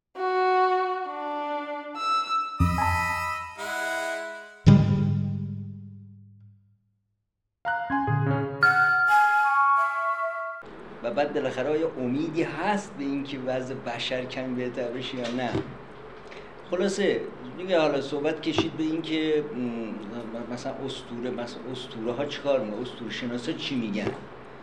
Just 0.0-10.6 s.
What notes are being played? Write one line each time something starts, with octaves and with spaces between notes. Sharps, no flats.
F#4
D4
E6
F2 D#5 B5 E6
G#5 A5
G#3 E4 F#5
G#2 D3 G3 G#3
F5 A#5 F#6
C#4 G#5 C6 G#6
A#2 D3 G#4
C#3 C#4
F#5 F6
G#5
C#6
E5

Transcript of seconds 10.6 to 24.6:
و بعد بالاخره آیا امیدی هست به اینکه وضع بشر کم بهتر بشه یا نه؟ خلاصه میگه حالا صحبت کشید به اینکه مثلا استوره مثلا استوره ها چیکار می‌کنن استوره شناسا چی میگن؟